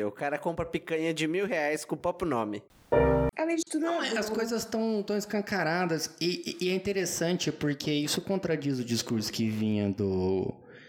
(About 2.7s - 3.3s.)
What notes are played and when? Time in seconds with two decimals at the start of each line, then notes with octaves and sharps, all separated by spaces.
2.92 C2 C3 D#3 G3 A#4 D5